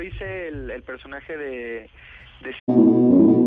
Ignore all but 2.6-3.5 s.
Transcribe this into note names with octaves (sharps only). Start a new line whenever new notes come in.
B2
A2
B2
F#2
A2
B2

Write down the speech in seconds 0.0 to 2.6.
hice el, el personaje de, de